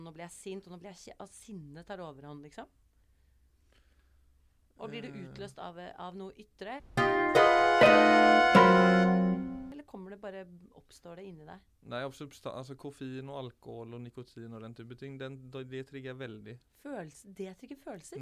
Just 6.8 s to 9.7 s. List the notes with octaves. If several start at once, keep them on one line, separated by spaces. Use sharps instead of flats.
D#4 F4 G4
F4 G#4 B4 D#5 F#5
A3 D#4 B4 D#5
F#3 C4 A#4 B5